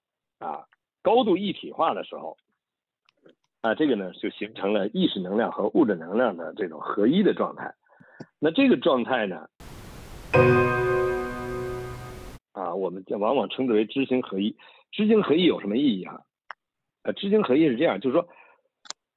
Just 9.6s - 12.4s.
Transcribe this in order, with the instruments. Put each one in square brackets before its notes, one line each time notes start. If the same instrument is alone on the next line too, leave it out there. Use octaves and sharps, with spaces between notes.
[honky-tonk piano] B2 B3 C5 D#7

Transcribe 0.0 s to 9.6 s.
啊高度一体化的时候，啊这个呢就形成了意识能量和物质能量的这种合一的状态。那这个状态呢？